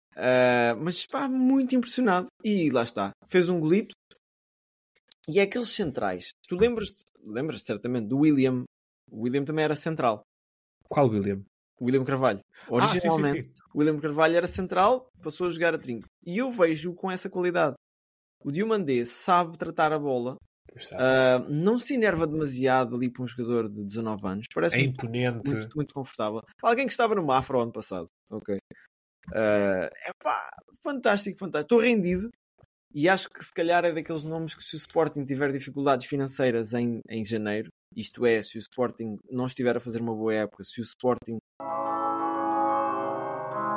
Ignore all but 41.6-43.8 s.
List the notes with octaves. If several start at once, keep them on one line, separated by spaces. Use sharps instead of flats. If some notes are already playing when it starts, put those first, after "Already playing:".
Already playing: A2 C#3 A3 E5
E3 C5
E3 A4
E3 G#4
E3 F#4
A2 G#4
A2 C#5
E3 C5
C3 F#4
D#3
D#3
C3
G#3 E4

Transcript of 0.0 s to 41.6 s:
Uh, mas pá, muito impressionado. E lá está. Fez um golito. E é aqueles centrais. Tu lembras lembras certamente do William. O William também era central. Qual William? O William Carvalho. Ah, sim, sim, Originalmente, sim. William Carvalho era central, passou a jogar a trinco. E eu vejo com essa qualidade. O Diomandé sabe tratar a bola, uh, não se enerva demasiado ali para um jogador de 19 anos. Parece é muito, imponente. muito, muito confortável. Alguém que estava no Mafra ano passado. Ok. Uh, epá, fantástico, fantástico. Estou rendido. E acho que se calhar é daqueles nomes que se o Sporting tiver dificuldades financeiras em, em janeiro, isto é, se o Sporting não estiver a fazer uma boa época, se o Sporting